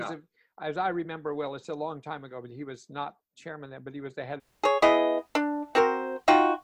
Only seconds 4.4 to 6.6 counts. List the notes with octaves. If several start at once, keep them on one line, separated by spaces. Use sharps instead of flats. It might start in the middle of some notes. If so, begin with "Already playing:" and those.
G#4 C#5
B3 E4 G#4 D#5
D4
C4 F#4 A#4 C5
D#4 F4 F#4 G5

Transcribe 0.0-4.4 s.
Yeah. a, as I remember, Will, it's a long time ago, but he was not chairman there, but he was the head